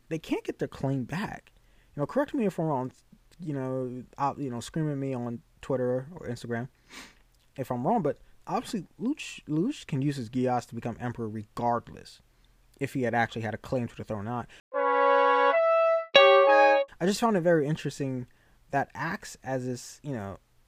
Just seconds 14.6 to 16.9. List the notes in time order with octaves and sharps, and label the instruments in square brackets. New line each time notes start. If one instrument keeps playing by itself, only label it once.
[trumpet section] C#4 B4 C#5
E5
[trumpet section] G4 [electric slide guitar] C#5
[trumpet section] D#4 G#4 G#5